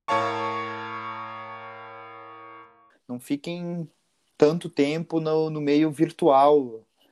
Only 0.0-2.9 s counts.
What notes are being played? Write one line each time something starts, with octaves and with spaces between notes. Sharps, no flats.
A2 A#4 C#5 F5 A5 C#6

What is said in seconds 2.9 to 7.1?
Não fiquem tanto tempo no, no meio virtual,